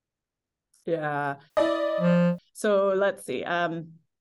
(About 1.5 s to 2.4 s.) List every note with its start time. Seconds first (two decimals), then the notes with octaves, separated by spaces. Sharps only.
1.57 E4 D5 D#5
2.00 F3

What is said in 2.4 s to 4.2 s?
So let's see. Um,